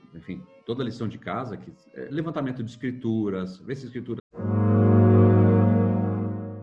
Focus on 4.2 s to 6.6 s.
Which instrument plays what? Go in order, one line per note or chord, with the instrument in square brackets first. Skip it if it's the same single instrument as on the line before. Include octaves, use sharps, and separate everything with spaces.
[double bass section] G#2 F#3 A#3